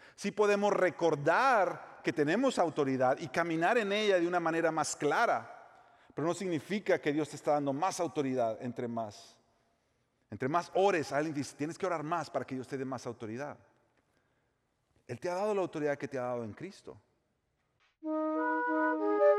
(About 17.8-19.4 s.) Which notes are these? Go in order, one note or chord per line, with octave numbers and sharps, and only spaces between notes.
D#4
B4
D#4
G#4
D5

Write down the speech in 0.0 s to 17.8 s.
Sí podemos recordar que tenemos autoridad y caminar en ella de una manera más clara. Pero no significa que Dios te está dando más autoridad entre más. Entre más ores, alguien dice, tienes que orar más para que Dios te dé más autoridad. Él te ha dado la autoridad que te ha dado en Cristo.